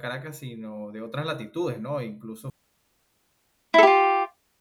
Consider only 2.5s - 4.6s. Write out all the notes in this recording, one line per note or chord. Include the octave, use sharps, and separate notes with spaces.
E4 F4 G4 A4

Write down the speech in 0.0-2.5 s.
Caracas, sino de otras latitudes, ¿no? Incluso